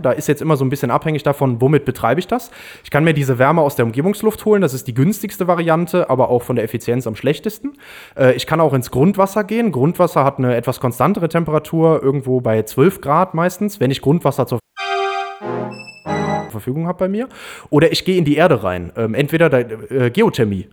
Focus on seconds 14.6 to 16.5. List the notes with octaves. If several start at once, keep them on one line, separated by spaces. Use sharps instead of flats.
G4 F5 G5 D6 D#6 G6
B2 F3 G#3
E7
F2 D#3 G3 G#3 G#4 B6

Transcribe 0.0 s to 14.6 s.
Da ist jetzt immer so ein bisschen abhängig davon, womit betreibe ich das. Ich kann mir diese Wärme aus der Umgebungsluft holen. Das ist die günstigste Variante, aber auch von der Effizienz am schlechtesten. Äh, ich kann auch ins Grundwasser gehen. Grundwasser hat eine etwas konstantere Temperatur, irgendwo bei 12 Grad meistens, wenn ich Grundwasser zur